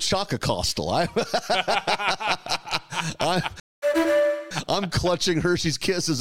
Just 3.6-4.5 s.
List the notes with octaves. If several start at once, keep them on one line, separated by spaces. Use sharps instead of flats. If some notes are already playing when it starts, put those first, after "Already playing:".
D5
E4
D5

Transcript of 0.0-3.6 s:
chococostal. I'm, I'm,